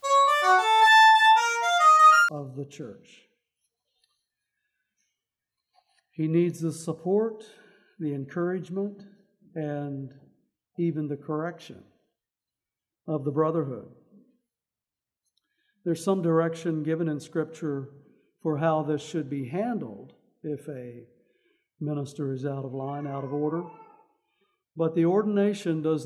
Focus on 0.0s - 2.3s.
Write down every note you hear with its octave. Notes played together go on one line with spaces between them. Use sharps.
C#5
D5
F#4
A4
A5
A5
A#4
F5
D#5
D#5
F6